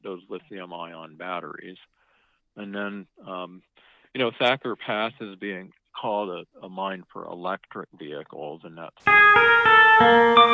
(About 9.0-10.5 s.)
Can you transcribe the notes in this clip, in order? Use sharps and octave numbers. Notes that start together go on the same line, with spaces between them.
G#4
A#4
A4
A#3
D6